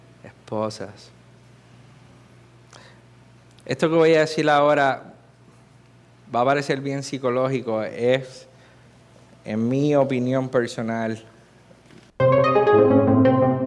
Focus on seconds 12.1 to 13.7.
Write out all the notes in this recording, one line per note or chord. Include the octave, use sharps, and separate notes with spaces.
C3 C5
C#5
C3
D#5
G#3 G#4
G#4
A2
C4
A2 C#4
A2 C4
C3 C4
C3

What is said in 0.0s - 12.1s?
esposas. Esto que voy a decir ahora va a parecer bien psicológico, es, en mi opinión personal,